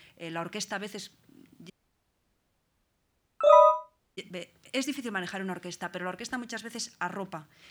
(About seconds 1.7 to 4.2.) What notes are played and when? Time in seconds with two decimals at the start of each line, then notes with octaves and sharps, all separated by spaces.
3.40 E6
3.43 D5
3.46 D#5
3.49 D#6
3.52 B5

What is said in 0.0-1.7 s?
Eh, la orquesta a veces